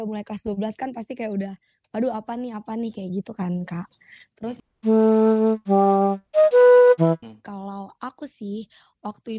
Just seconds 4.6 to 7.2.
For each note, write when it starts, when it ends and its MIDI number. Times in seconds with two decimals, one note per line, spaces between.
4.84 5.53 57
5.67 6.13 55
6.35 6.47 75
6.52 6.92 71
6.99 7.12 52